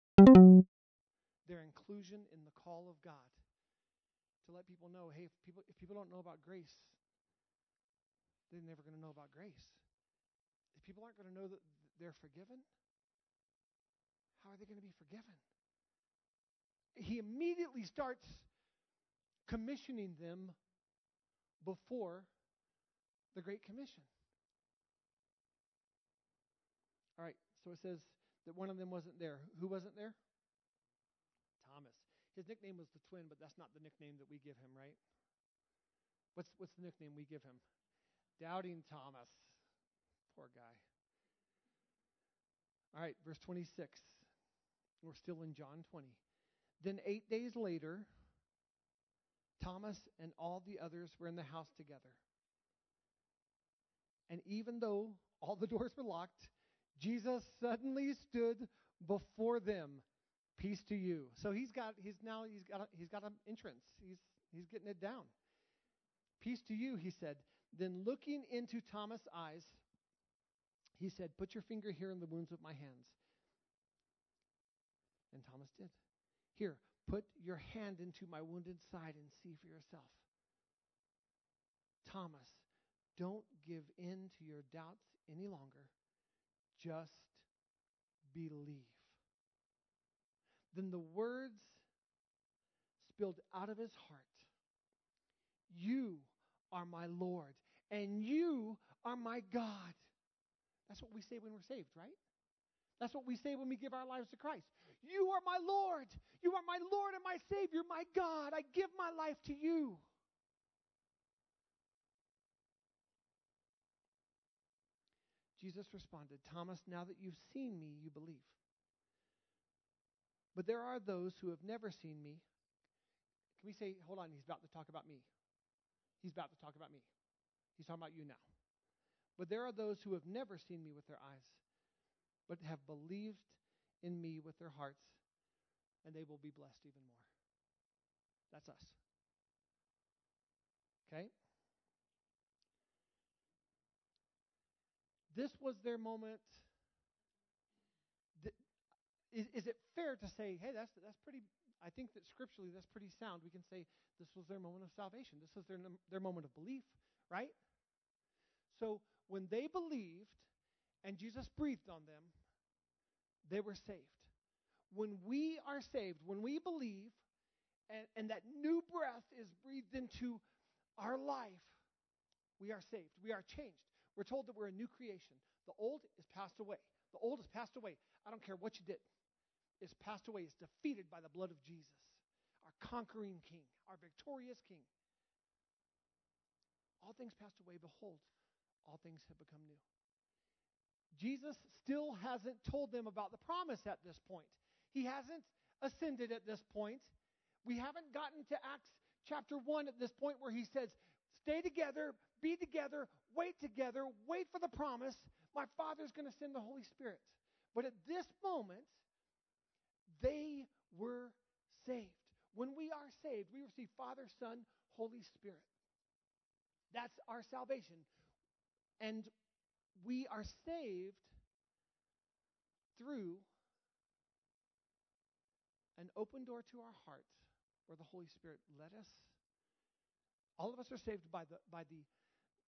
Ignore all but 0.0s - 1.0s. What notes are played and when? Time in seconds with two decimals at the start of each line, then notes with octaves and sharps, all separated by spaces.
0.18 G3
0.27 C4
0.35 F#3